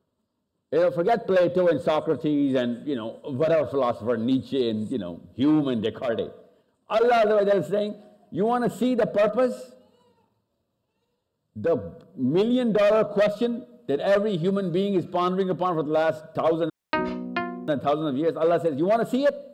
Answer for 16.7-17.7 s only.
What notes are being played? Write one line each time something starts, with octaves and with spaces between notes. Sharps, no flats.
F#3 B3 D#4 F#4
F4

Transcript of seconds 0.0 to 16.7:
You know, forget Plato and Socrates and, you know, whatever philosopher, Nietzsche and, you know, Hume and Descartes. Allah is saying, you want to see the purpose? The million dollar question that every human being is pondering upon for the last thousand